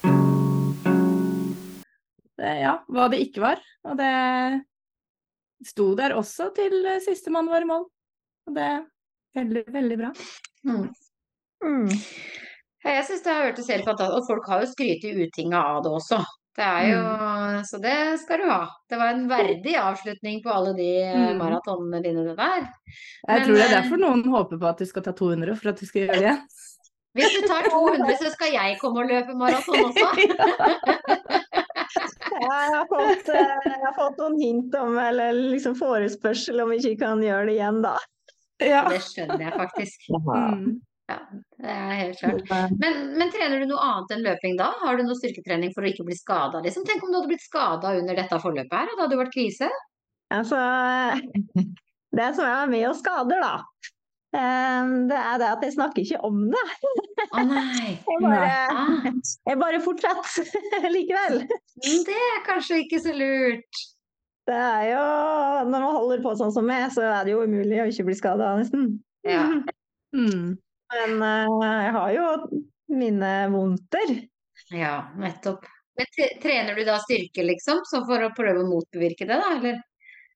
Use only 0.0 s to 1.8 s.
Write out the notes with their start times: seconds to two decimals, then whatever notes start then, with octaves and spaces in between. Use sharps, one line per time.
0.04 C#2 C#3 F#3
0.86 C#2 C#3 F#3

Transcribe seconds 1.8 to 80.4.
Det, ja, hva det ikke var. Og det sto der også til eh, sistemann var i mål. Og det er veldig, veldig bra. Mm. Mm. Jeg syns det har hørtes helt fantastisk Og folk har jo skrytt utinga av det også. Det er jo Så det skal du ha. Det var en verdig avslutning på alle de eh, Mm. maratonene dine, det der. Jeg Men, tror det er eh, derfor noen håper på at du skal ta 200 for at du skal gjøre det. Hvis du tar 200, så skal jeg komme og løpe maraton også. Ja, jeg, har fått, eh, jeg har fått noen hint om, eller liksom forespørsel om vi ikke kan gjøre det igjen, da. Ja. Det skjønner jeg faktisk. Mm. Det er helt klart. Men, men trener du noe annet enn løping da? Har du noe styrketrening for å ikke bli skada? Liksom? Tenk om du hadde blitt skada under dette forløpet her, og det hadde vært krise. Altså, det som er med og skader, da, det er det at jeg snakker ikke om det. Å nei. Jeg bare, Ah, jeg bare fortsetter likevel. men det er kanskje ikke så lurt. Det er jo, Når man holder på sånn som meg, så er det jo umulig å ikke bli skada, nesten. Ja. Mm. Men eh, jeg har jo mine vondter. Ja, nettopp. Men trener du da styrke, liksom, så for å prøve å motbevirke det, da, eller?